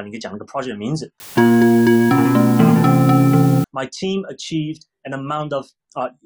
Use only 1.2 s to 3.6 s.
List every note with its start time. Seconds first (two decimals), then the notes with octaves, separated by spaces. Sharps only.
1.37 A#2 F4
1.62 F4
1.87 F4
2.11 B2 C#4
2.18 A#2
2.25 B2
2.35 A3
2.59 A2 E3
2.68 A#2
2.76 B2
2.84 C3 C#4
3.09 C#4
3.33 E3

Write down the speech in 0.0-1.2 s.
你可以讲那个 project 的名字。